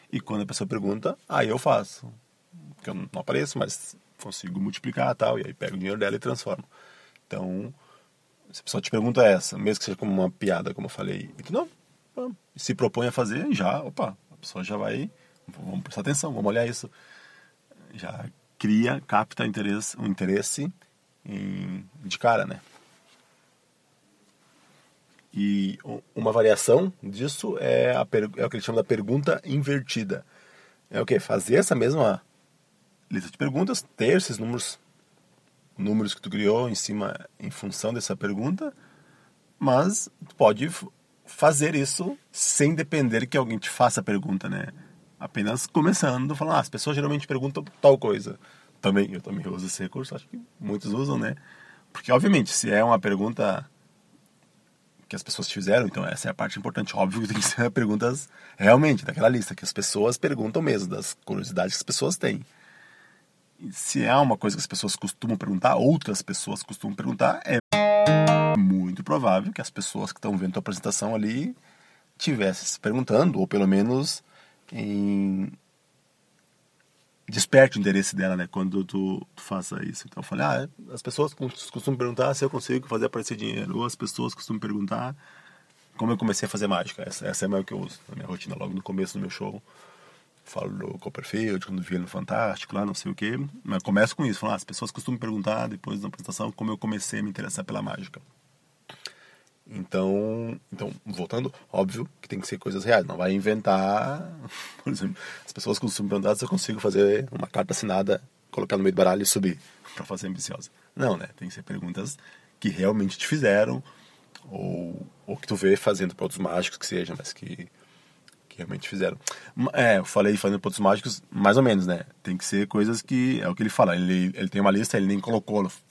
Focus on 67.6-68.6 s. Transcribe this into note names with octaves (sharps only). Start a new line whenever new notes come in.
G#3
D#3
A#3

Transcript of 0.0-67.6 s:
E quando a pessoa pergunta, aí eu faço. Porque eu não apareço, mas consigo multiplicar tal, e aí pego o dinheiro dela e transformo. Então, se a pessoa te pergunta essa, mesmo que seja como uma piada, como eu falei, e tu não, se propõe a fazer, já, opa, a pessoa já vai, vamos prestar atenção, vamos olhar isso. Já cria, capta interesse, um interesse em, de cara, né? E uma variação disso é, a, é o que ele chama da pergunta invertida. É o que? Fazer essa mesma lista de perguntas, ter esses números, números que tu criou em cima, em função dessa pergunta, mas tu pode fazer isso sem depender que alguém te faça a pergunta, né? Apenas começando, falando, ah, as pessoas geralmente perguntam tal coisa. Também, eu também uso esse recurso, acho que muitos usam, né? Porque, obviamente, se é uma pergunta que as pessoas te fizeram, então essa é a parte importante. Óbvio que tem que ser perguntas realmente daquela lista, que as pessoas perguntam mesmo, das curiosidades que as pessoas têm. E se é uma coisa que as pessoas costumam perguntar, outras pessoas costumam perguntar, é